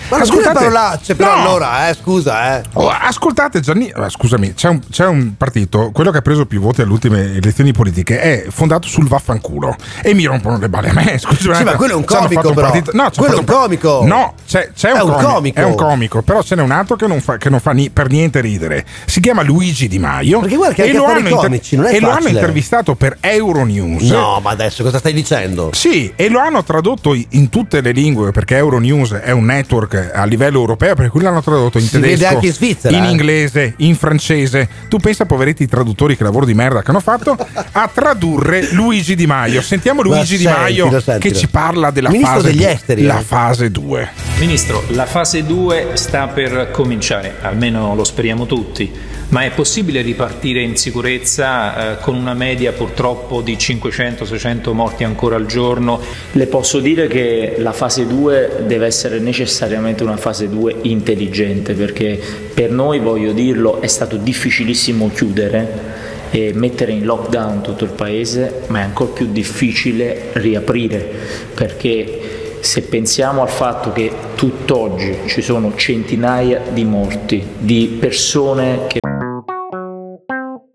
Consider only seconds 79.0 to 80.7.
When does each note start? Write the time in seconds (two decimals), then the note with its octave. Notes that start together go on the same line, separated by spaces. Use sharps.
79.04 C#2
79.21 B2
79.48 F#4
79.72 F#3
80.29 C4